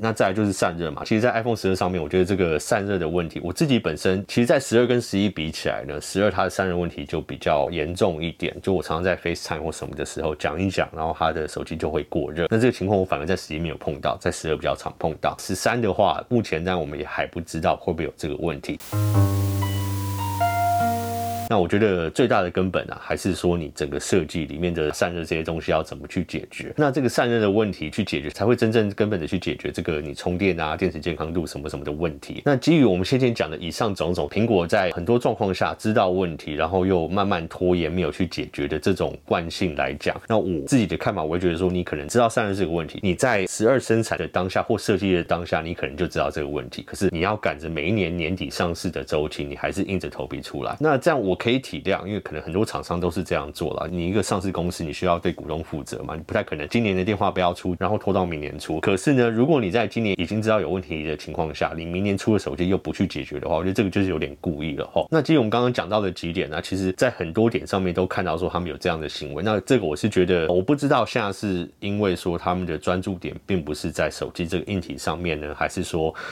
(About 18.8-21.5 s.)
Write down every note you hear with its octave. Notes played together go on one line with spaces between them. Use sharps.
G#2
G2
B5
A#5
F5
A#3